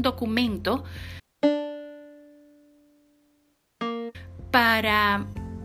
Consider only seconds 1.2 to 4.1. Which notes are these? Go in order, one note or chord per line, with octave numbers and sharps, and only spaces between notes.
D4
A#3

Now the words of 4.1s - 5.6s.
para